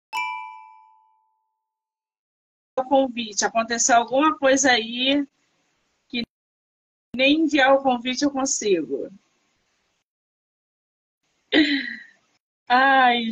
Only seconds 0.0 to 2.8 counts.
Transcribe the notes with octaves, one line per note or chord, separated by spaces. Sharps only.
A5 B5 D7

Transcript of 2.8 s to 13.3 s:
o convite. Aconteceu alguma coisa aí que nem enviar o convite eu consigo. Ai,